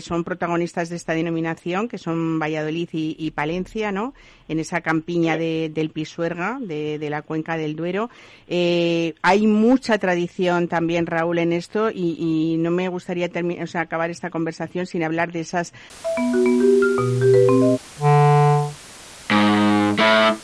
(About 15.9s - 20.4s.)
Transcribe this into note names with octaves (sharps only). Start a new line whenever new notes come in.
E5
B3
F#4
B3
G4
F6
B2
G4
B4
C4
D#5
D3
G#2
A3 E4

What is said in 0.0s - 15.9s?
son protagonistas de esta denominación, que son Valladolid y, y Palencia, ¿no? En esa campiña de- del Pisuerga, de, de la cuenca del Duero. Eh, hay mucha tradición también, Raúl, en esto y, y no me gustaría o sea, acabar esta conversación sin hablar de esas